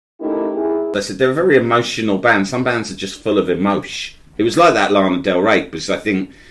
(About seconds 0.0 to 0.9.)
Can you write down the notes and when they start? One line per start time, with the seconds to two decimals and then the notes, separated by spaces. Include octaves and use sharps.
0.21 A3 C#4 D#4 E4 G4 A#4
0.55 E4 G#4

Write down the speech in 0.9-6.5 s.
I said they're a very emotional band. Some bands are just full of emotion. It was like that Lana Del Rey because I think